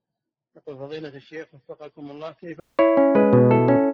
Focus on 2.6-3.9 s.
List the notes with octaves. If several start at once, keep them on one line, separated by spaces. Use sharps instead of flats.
E4 C#5
C#4
G#3 B4
B2
E4 A4
C#4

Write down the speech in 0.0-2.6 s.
يقول فضيلة الشيخ وفقكم الله كيف